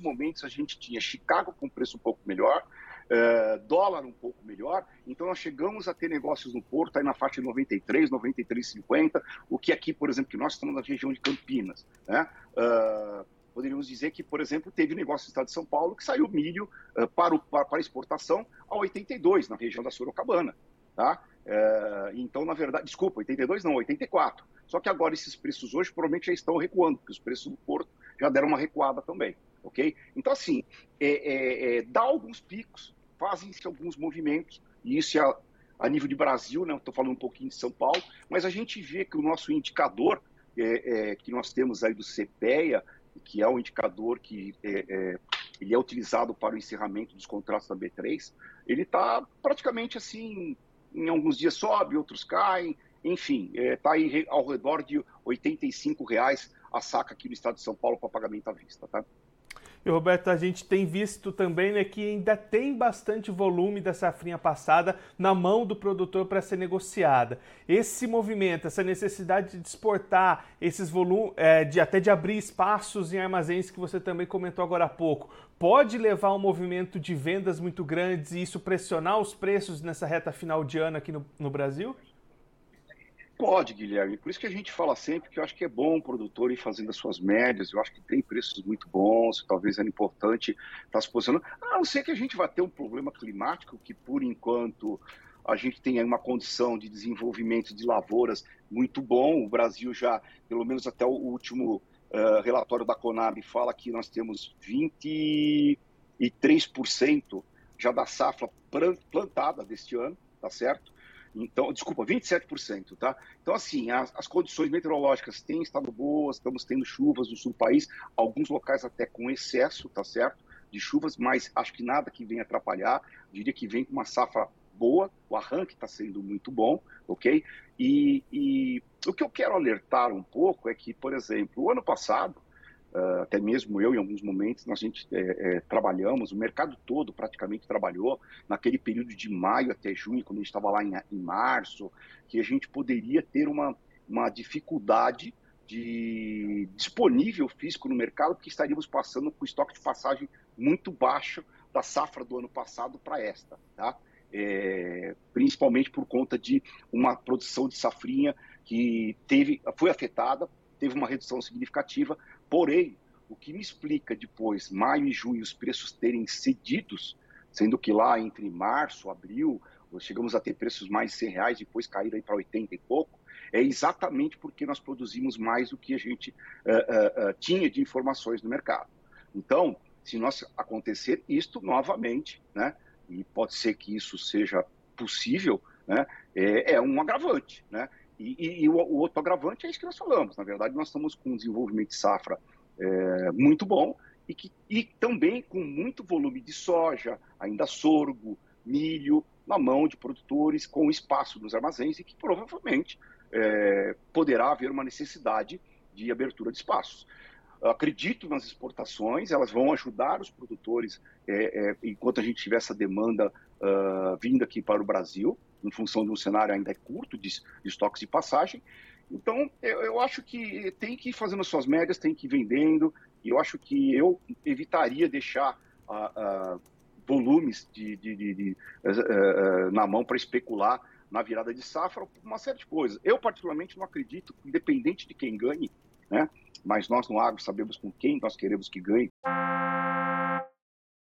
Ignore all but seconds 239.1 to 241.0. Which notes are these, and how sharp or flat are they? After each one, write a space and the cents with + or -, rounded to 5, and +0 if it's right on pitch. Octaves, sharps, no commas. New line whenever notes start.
F3 -5 C4 +25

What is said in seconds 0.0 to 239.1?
momentos a gente tinha Chicago com preço um pouco melhor, uh, dólar um pouco melhor, então nós chegamos a ter negócios no Porto aí na faixa de 93, 93,50, o que aqui, por exemplo, que nós estamos na região de Campinas, né? Uh, poderíamos dizer que, por exemplo, teve negócio no estado de São Paulo que saiu milho uh, para, o, para, para exportação a 82, na região da Sorocabana. Tá? Uh, então, na verdade, desculpa, 82 não, 84. Só que agora esses preços hoje provavelmente já estão recuando, porque os preços do Porto já deram uma recuada também, ok? Então, assim, é, é, é, dá alguns picos, fazem-se alguns movimentos, e isso é a, nível de Brasil, né? Estou falando um pouquinho de São Paulo, mas a gente vê que o nosso indicador é, é, que nós temos aí do CPEA, que é um indicador que é, ele é utilizado para o encerramento dos contratos da B3, ele está praticamente assim, em alguns dias sobe, outros caem, enfim, está é, tá aí ao redor de 85 reais a saca aqui no estado de São Paulo para pagamento à vista, tá? E Roberto, a gente tem visto também né, que ainda tem bastante volume da safrinha passada na mão do produtor para ser negociada. Esse movimento, essa necessidade de exportar esses volumes, é, de até de abrir espaços em armazéns que você também comentou agora há pouco, pode levar a um movimento de vendas muito grandes e isso pressionar os preços nessa reta final de ano aqui no, no Brasil? Pode, Guilherme. Por isso que a gente fala sempre que eu acho que é bom o produtor ir fazendo as suas médias. Eu acho que tem preços muito bons, talvez é importante estar se posicionando. A não ser que a gente vá ter um problema climático, que por enquanto a gente tem uma condição de desenvolvimento de lavouras muito bom. O Brasil já, pelo menos até o último uh, relatório da Conab, fala que nós temos 23% já da safra plantada deste ano, tá certo? Então, desculpa, 27%, tá? Então, assim, as, as, condições meteorológicas têm estado boas, estamos tendo chuvas no sul do país, alguns locais até com excesso, tá certo? De chuvas, mas acho que nada que venha atrapalhar. diria que vem com uma safra boa, o arranque está sendo muito bom, ok? E, e o que eu quero alertar um pouco é que, por exemplo, o ano passado, Uh, até mesmo eu, em alguns momentos, nós a gente é, é, trabalhamos, o mercado todo praticamente trabalhou naquele período de maio até junho, quando a gente estava lá em, em, março, que a gente poderia ter uma, uma dificuldade de disponível físico no mercado, porque estaríamos passando com estoque de passagem muito baixo da safra do ano passado para esta, tá? É, principalmente por conta de uma produção de safrinha que teve, foi afetada, teve uma redução significativa, Porém, o que me explica depois, maio e junho, os preços terem cedidos, sendo que lá entre março, abril, chegamos a ter preços mais de 100 reais, depois caíram para 80 e pouco, é exatamente porque nós produzimos mais do que a gente uh, uh, uh, tinha de informações no mercado. Então, se nós acontecer isto novamente, né, e pode ser que isso seja possível, né, é, é um agravante, né? E, e, e o, o, outro agravante é isso que nós falamos. Na verdade, nós estamos com um desenvolvimento de safra é, muito bom e, que, e também com muito volume de soja, ainda sorgo, milho, na mão de produtores com espaço nos armazéns e que provavelmente é, poderá haver uma necessidade de abertura de espaços. acredito nas exportações, elas vão ajudar os produtores é, é, enquanto a gente tiver essa demanda uh, vindo aqui para o Brasil em função de um cenário ainda curto de, de estoques de passagem. Então, eu, eu, acho que tem que ir fazendo as suas médias, tem que ir vendendo, e eu acho que eu evitaria deixar uh, uh, volumes de, de, de, uh, na mão para especular na virada de safra, uma série de coisas. Eu, particularmente, não acredito, independente de quem ganhe, né? mas nós no agro sabemos com quem nós queremos que ganhe